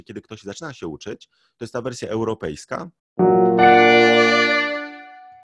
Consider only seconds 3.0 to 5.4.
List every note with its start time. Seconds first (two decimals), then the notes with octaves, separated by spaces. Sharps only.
3.19 A#2 F#3
3.59 D4 D5 F#5 C#7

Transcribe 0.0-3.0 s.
kiedy ktoś zaczyna się uczyć, to jest ta wersja europejska,